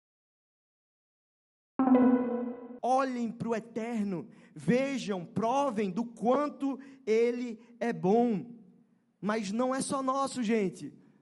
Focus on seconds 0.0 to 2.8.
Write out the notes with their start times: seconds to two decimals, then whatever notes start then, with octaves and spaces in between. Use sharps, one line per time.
1.79 C4
1.87 B3
1.95 B4
2.02 A#3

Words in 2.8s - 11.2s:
Olhem para o eterno, vejam, provem do quanto ele é bom. Mas não é só nosso, gente,